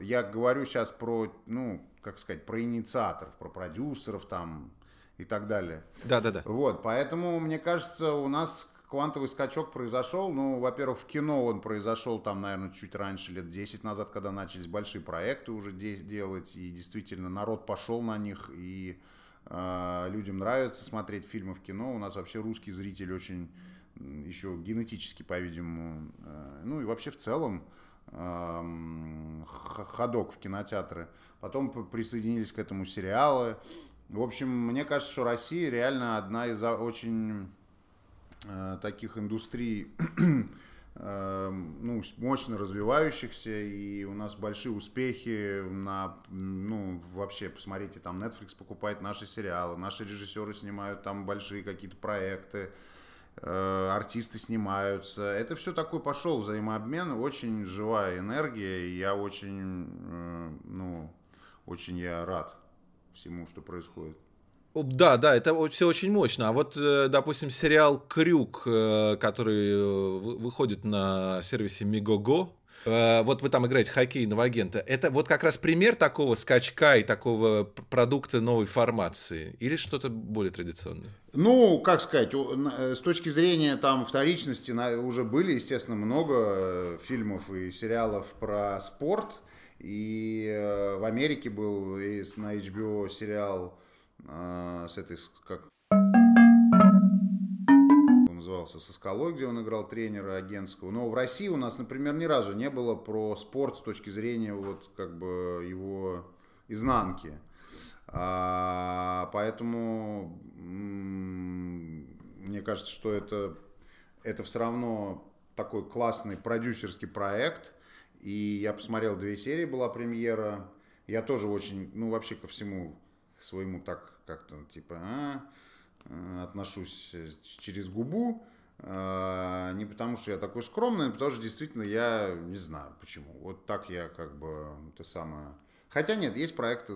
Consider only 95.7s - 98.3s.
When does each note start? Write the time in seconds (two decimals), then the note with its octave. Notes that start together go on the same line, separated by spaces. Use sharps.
95.92 G3
96.14 A#3
96.37 A#3
96.73 F#3
96.80 G3
97.68 C#4
97.90 D4
98.08 B3